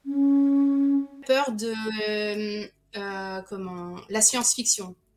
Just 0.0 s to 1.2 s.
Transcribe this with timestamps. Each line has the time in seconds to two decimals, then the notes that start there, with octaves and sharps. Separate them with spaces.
0.06 C#4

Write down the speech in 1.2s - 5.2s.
peur de euh, comment la science-fiction.